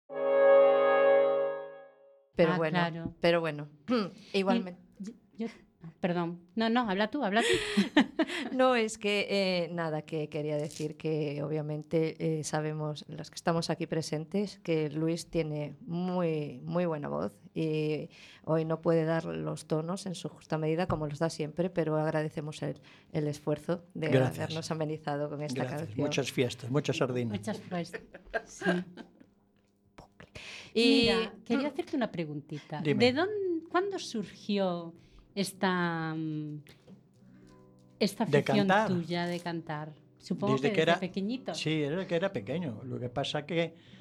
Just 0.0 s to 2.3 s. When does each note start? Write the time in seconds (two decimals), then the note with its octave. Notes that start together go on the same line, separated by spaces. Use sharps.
0.12 D#3 C4 G#4 C#5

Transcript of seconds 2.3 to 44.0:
Pero Ah, bueno, claro. pero bueno, igualmente. Y- yo- ah, perdón. No, no, habla tú, habla tú. No, es que eh, nada, que quería decir que obviamente eh, sabemos, los que estamos aquí presentes, que Luis tiene muy, muy buena voz y hoy no puede dar los tonos en su justa medida como los da siempre, pero agradecemos el, el esfuerzo de Gracias. habernos amenizado con esta Gracias. canción. Muchas fiestas, muchas sardinas. Muchas gracias. Sí. Y Mira, quería hacerte una preguntita. Dime. ¿De dónde, cuándo surgió esta, mm, esta De afición cantar. tuya de cantar? Supongo que desde pequeñito. Sí, era que era pequeño. Lo que pasa que